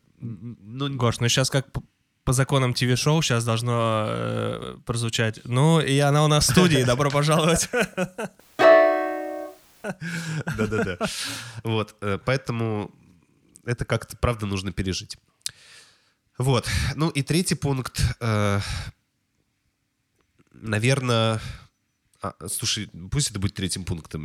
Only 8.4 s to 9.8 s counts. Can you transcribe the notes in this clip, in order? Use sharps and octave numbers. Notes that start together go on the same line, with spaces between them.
D#4 E4 F#4 A#4 D5 E5